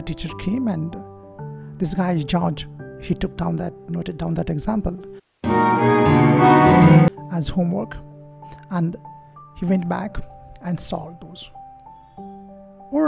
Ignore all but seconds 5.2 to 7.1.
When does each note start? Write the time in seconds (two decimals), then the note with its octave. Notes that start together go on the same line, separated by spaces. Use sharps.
5.44 A#2 G#3 D#4 F#4 A#4
5.75 B2 A#3 D#4 G#4
6.05 B2 D3 A#3 F4
6.36 B3 D#4 F#4 B4
6.66 D3 F3 G#3 B3
6.82 D#3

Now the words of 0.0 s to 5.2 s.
teacher came and this guy george he took down that noted down that example